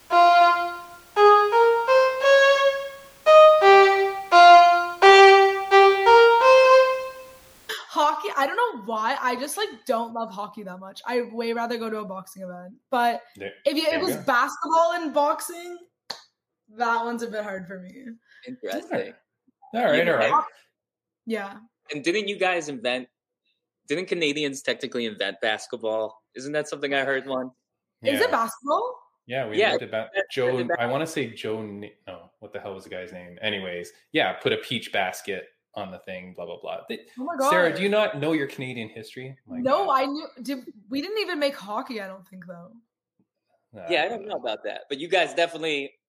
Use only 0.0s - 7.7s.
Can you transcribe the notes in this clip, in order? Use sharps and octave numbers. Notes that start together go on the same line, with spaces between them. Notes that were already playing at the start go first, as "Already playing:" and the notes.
F4
G#4
A#4
C5
C#5
D#5
G4
F4
G4
G4
A#4
C5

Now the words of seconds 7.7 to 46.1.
hockey, I don't know why. I just like don't love hockey that much. I way rather go to a boxing event. But There- if you, it was go. basketball and boxing, that one's a bit hard for me. Interesting. all right, all right. Yeah. And didn't you guys invent? Didn't Canadians technically invent basketball? Isn't that something I heard once? Yeah. Is it basketball? Yeah, we Yeah, looked about that's Joe. I want to say Joe. No, what the hell was the guy's name? Anyways, yeah, put a peach basket on the thing. Blah blah blah. They- Oh my god. Sarah, do you not know your Canadian history? My no, God. I knew did we didn't even make hockey, I don't think though. Uh, yeah, I don't know about that, but you guys definitely